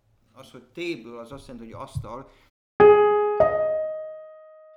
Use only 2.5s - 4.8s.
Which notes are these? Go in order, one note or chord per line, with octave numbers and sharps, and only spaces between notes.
G#4
D#5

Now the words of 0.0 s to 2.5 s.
az hogy téből, az azt jelenti, hogy asztal,